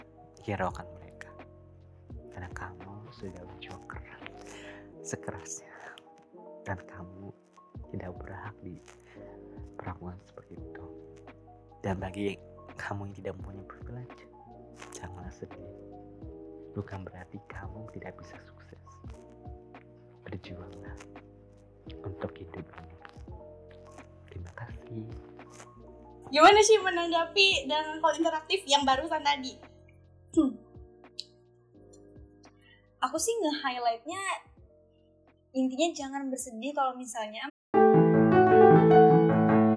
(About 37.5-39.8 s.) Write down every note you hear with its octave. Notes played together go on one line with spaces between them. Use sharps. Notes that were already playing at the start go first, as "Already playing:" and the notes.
A3 G4
E3
A2
A2 F#4
A3 F#4
G4
E3
A4
A3 F#5
E3
A2
A2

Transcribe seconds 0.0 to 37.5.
hiraukan mereka. Karena kamu sudah berjuang keras, sekerasnya. Dan kamu tidak berhak di perlakuan seperti itu. Dan bagi kamu yang tidak mempunyai privilege, janganlah sedih. Bukan berarti kamu tidak bisa sukses. Berjuanglah untuk hidup ini. Terima kasih. Gimana sih menanggapi dengan call interaktif yang barusan tadi? Hmm. Aku sih nge-highlightnya intinya jangan bersedih kalau misalnya